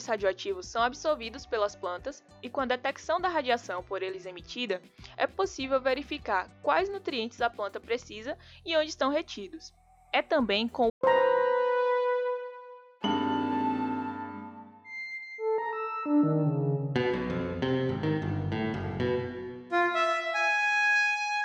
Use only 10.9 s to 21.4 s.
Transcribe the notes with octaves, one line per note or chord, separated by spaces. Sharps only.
B4 C5 A#5
G#1 G2 G#3 A#3 A5 F#7
C7
A4
A#5
E6
D4
D#3
C#3
B2
B1
F2
C3
G#1
D#3
G1
A2
F#1
B2
F4
E5
G#5